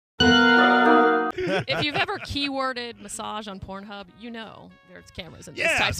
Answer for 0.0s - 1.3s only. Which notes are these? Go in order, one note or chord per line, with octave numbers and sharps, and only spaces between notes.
B3 A#4 F5 F#6
F#3 D5 D#5
A#3 D#4